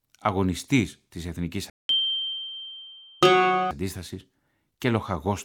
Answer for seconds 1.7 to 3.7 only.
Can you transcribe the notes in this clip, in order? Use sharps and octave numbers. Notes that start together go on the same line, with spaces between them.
G7
F#3 C#5 D#6